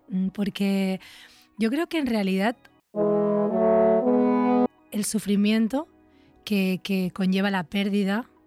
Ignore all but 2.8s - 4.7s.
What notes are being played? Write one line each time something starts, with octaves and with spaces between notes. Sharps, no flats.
E3 G#3
F#3 A3
G#3 B3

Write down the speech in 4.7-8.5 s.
el sufrimiento que, que conlleva la pérdida